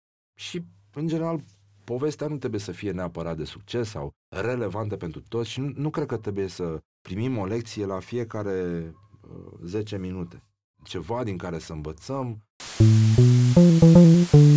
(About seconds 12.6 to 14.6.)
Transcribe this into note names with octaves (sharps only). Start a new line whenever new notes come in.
A2
B2
F3
E3
E3
F3
E3
F3
D3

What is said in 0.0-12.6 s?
Și, în general, povestea nu trebuie să fie neapărat de succes sau relevantă pentru toți și nu, nu cred că trebuie să primim o lecție la fiecare uh, 10 minute. Ceva din care să învățăm.